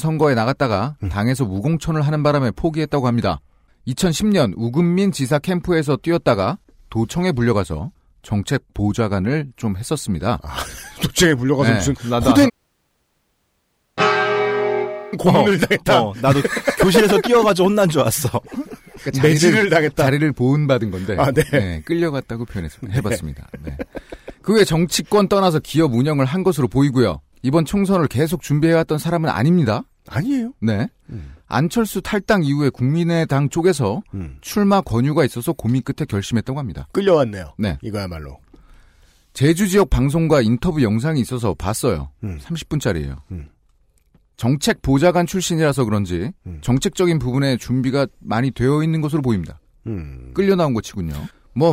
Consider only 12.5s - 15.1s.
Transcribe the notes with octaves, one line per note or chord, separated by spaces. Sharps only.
B2 G3 G#3